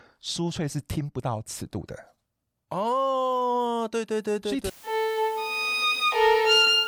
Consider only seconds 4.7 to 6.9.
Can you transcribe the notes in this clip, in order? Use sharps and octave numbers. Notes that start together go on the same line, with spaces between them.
A4
D#6
A4 A#4
F6